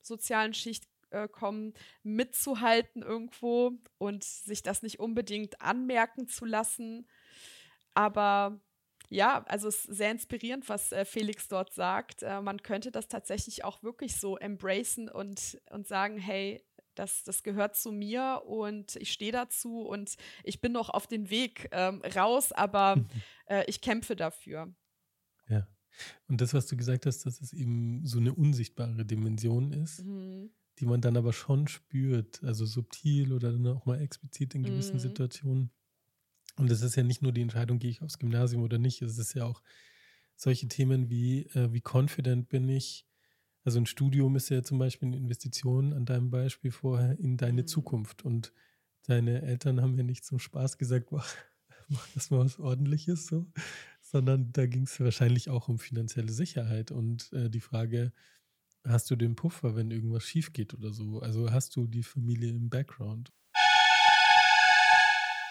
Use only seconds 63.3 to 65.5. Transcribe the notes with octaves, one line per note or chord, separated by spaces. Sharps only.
F#5 G#5 A5 G#6